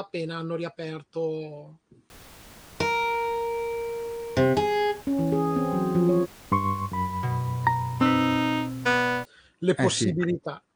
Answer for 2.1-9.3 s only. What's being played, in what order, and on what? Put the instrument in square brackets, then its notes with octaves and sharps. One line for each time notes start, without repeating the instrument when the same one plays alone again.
[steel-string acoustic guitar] A#4
C3
G#4
[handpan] C#4
E3
G#4
C4
F#3
F3
C#5
[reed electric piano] G2 C6 C#6
F#2 B5
[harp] B2
[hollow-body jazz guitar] A#5
[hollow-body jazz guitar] C4 [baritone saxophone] D#4 [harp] B4 E6
[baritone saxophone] B3 [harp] D5